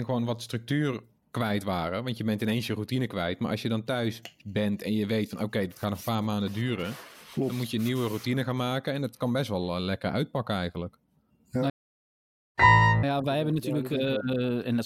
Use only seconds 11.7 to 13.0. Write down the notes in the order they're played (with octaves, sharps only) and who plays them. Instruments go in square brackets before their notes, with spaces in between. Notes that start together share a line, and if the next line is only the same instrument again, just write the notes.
[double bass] A1 A2 [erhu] A#5 [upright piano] B5 B6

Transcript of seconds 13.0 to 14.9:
ja, wij hebben natuurlijk, eh, en dat